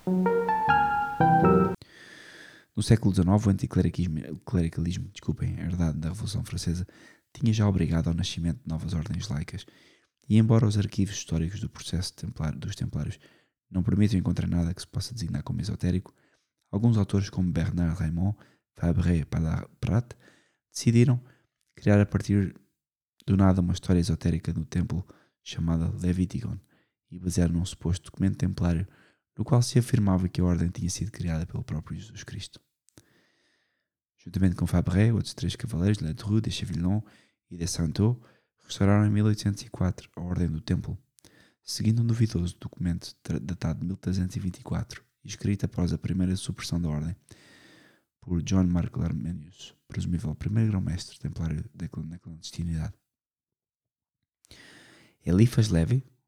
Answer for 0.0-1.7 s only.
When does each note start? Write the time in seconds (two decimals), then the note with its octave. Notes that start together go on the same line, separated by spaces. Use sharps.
0.07 F#3
0.26 A#4
0.49 A5
0.68 D2 G#5 F6
1.20 C2 E3 B4 G5
1.42 E2 G#2 F#3 G4 A#4 E6